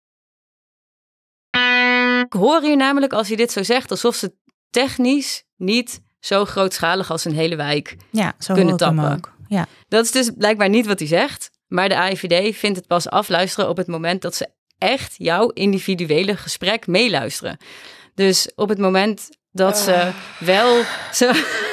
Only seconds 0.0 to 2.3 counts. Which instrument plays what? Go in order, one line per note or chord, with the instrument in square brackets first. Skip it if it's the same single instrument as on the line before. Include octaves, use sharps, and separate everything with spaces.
[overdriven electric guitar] B3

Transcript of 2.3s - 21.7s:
hoor hier namelijk, als hij dit zo zegt, alsof ze technisch niet zo grootschalig als een hele wijk Ja, zo kunnen tappen. ook. Ja. Dat is dus blijkbaar niet wat hij zegt. Maar de AIVD vindt het pas afluisteren op het moment dat ze echt jouw individuele gesprek meeluisteren. Dus op het moment dat ze wel. Zo,